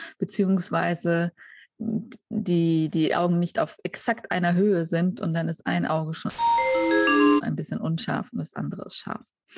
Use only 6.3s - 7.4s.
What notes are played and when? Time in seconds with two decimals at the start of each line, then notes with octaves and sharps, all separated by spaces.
6.38 A#5
6.58 C5
6.75 E4
6.91 G#4
7.07 D4
7.20 C6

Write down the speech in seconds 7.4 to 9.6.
ein bisschen unscharf und das andere ist scharf.